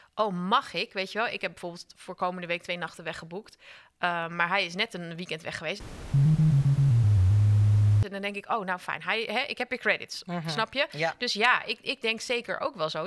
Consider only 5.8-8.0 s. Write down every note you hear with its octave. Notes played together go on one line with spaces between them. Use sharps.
C#3
D#3
D#3
C#3
C#3
C#3
A#2
G#2
F#2
G#2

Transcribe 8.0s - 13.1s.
En dan denk ik, oh, nou fijn. Hij, hè, ik heb weer credits. Mhm. Snap je? Ja. Dus ja, ik, ik denk zeker ook wel zo.